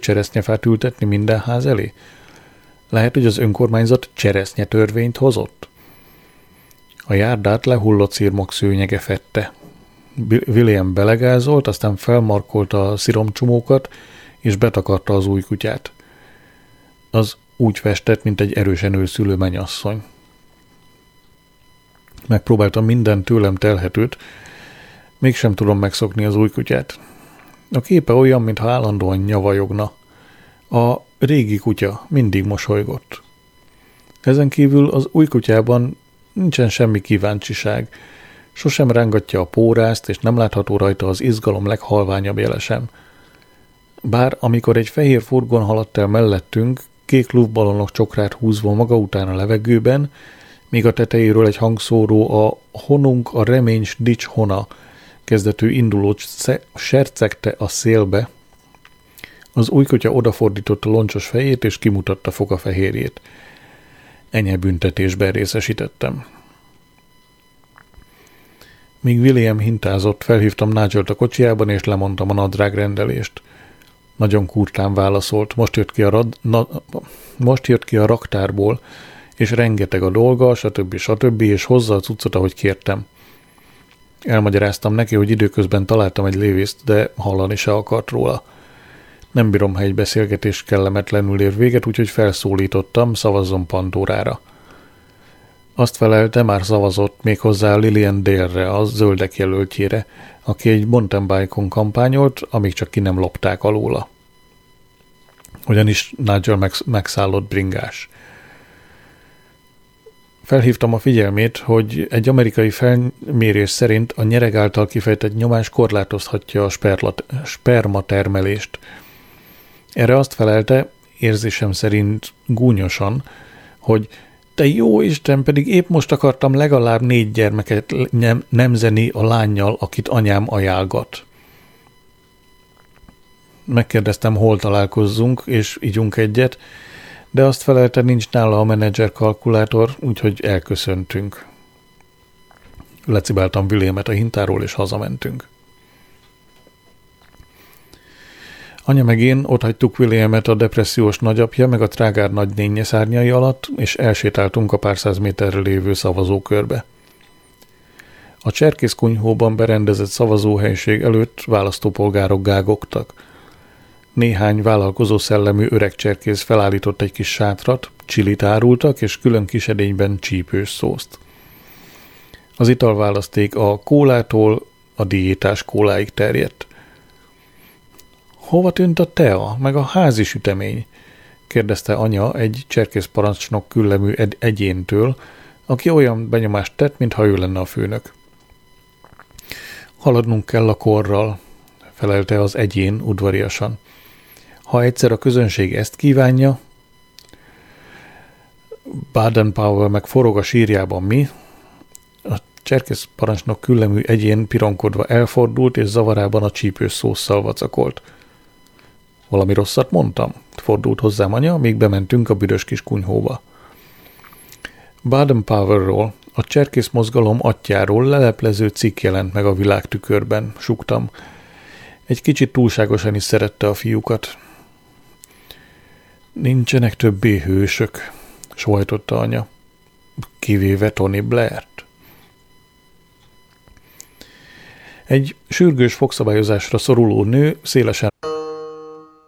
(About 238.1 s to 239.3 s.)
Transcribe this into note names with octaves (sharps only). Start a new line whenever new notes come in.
D#3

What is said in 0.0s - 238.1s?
cseresznyefát ültetni minden ház elé? Lehet, hogy az önkormányzat cseresznye törvényt hozott? A járdát lehullott szirmok szőnyege fette. William belegázolt, aztán felmarkolta a sziromcsomókat, és betakarta az új kutyát. Az úgy festett, mint egy erősen őszülő menyasszony. Megpróbáltam minden tőlem telhetőt, mégsem tudom megszokni az új kutyát. A képe olyan, mintha állandóan nyavajogna. A régi kutya mindig mosolygott. Ezen kívül az új kutyában nincsen semmi kíváncsiság. Sosem rángatja a pórázt, és nem látható rajta az izgalom leghalványabb jelesem. Bár amikor egy fehér furgon haladt el mellettünk, kék luftballonok csokrát húzva maga után a levegőben, míg a tetejéről egy hangszóró a honunk a remény dics hona kezdetű indulót sercegte a szélbe. Az új kutya odafordította loncsos fejét, és kimutatta fogafehérjét. Enyhe büntetésben részesítettem. Míg William hintázott, felhívtam nigel a kocsiában, és lemondtam a nadrág rendelést. Nagyon kurtán válaszolt, most jött ki a, rad, na, most jött ki a raktárból, és rengeteg a dolga, stb. stb. és hozza a cuccot, ahogy kértem. Elmagyaráztam neki, hogy időközben találtam egy lévészt, de hallani se akart róla. Nem bírom, ha egy beszélgetés kellemetlenül ér véget, úgyhogy felszólítottam, szavazzon Pandórára. Azt felelte, már szavazott még hozzá Lilian Dale-re, a zöldek jelöltjére, aki egy mountain bike kampányolt, amíg csak ki nem lopták alóla. Ugyanis Nigel megszállott bringás. Felhívtam a figyelmét, hogy egy amerikai felmérés szerint a nyereg által kifejtett nyomás korlátozhatja a sperma termelést. Erre azt felelte, érzésem szerint gúnyosan, hogy te jó Isten, pedig épp most akartam legalább négy gyermeket nem, nemzeni a lányjal, akit anyám ajánlgat. Megkérdeztem, hol találkozzunk, és ígyunk egyet, de azt felelte, nincs nála a menedzser kalkulátor, úgyhogy elköszöntünk. Lecibáltam Williamet a hintáról, és hazamentünk. Anya meg én ott hagytuk Williamet a depressziós nagyapja meg a trágár nagynénye szárnyai alatt, és elsétáltunk a pár száz méterre lévő szavazókörbe. A cserkészkunyhóban berendezett szavazóhelység előtt választópolgárok gágogtak. Néhány vállalkozó szellemű öreg cserkész felállított egy kis sátrat, csilit árultak, és külön kis edényben csípős szószt. Az italválaszték a kólától a diétás kóláig terjedt. Hova tűnt a tea, meg a házi sütemény? kérdezte anya egy cserkészparancsnok küllemű egy- egyéntől, aki olyan benyomást tett, mintha ő lenne a főnök. Haladnunk kell a korral, felelte az egyén udvariasan. Ha egyszer a közönség ezt kívánja, Baden-Powell meg forog a sírjában mi, a cserkész parancsnok küllemű egyén pironkodva elfordult, és zavarában a csípős szószal vacakolt. Valami rosszat mondtam? Fordult hozzám anya, míg bementünk a büdös kis kunyhóba. Baden-Powellról, a cserkész mozgalom atyáról leleplező cikk jelent meg a világtükörben, suktam. Egy kicsit túlságosan is szerette a fiúkat. Nincsenek többé hősök, sóhajtotta anya. Kivéve Tony Blair-t. Egy sürgős fogszabályozásra szoruló nő szélesen